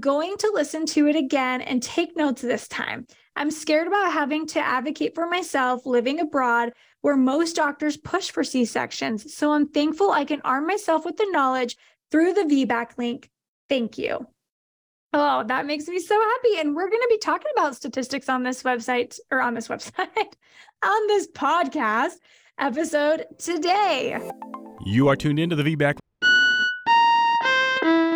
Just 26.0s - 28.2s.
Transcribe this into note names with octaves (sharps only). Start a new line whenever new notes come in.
F#6
A#5
C5
E4